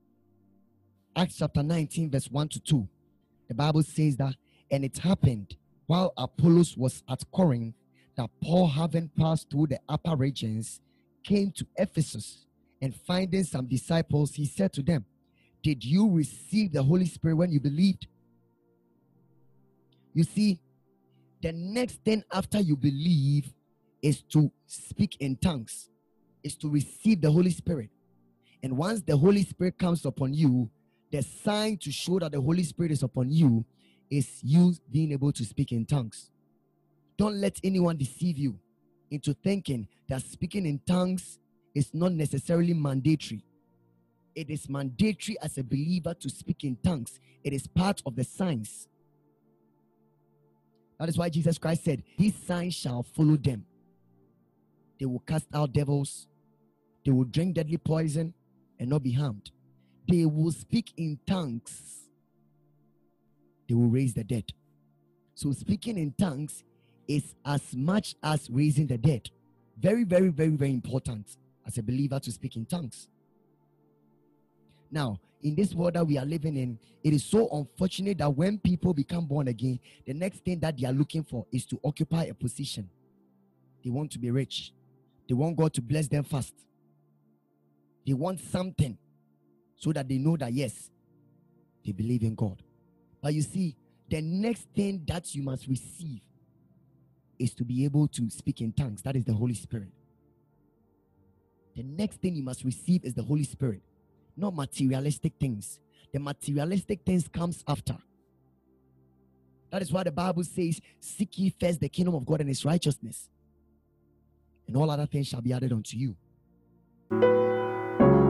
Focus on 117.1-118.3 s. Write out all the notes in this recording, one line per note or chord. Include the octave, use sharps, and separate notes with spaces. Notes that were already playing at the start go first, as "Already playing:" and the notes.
Already playing: A2 F#3
B4
C#2 C#3 F#3 C#5